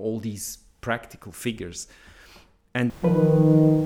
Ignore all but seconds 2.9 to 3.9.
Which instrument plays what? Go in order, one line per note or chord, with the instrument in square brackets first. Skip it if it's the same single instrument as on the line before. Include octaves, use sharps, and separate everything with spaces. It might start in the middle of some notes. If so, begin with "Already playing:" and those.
[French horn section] D#3 [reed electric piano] F3 B4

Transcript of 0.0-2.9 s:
all these practical figures. And